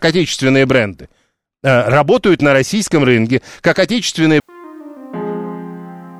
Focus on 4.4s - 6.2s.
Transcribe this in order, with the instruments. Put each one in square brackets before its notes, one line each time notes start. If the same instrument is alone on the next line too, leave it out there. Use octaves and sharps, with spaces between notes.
[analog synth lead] F4
D#4
D4
C4
[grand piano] F3 G#3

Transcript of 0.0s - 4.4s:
отечественные бренды. Работают на российском рынке, как отечественные